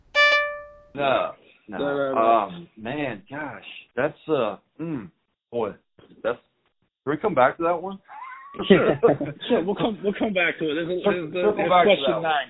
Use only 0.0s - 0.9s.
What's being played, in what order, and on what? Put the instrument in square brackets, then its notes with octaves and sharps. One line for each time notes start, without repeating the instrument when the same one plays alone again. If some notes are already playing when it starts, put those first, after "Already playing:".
[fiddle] D5